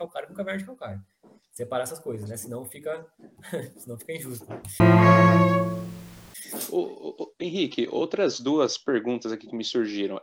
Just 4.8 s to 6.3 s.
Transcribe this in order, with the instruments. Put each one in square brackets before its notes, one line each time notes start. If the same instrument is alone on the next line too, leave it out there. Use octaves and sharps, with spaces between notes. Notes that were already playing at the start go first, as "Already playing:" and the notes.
Already playing: [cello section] A2 F3
C#5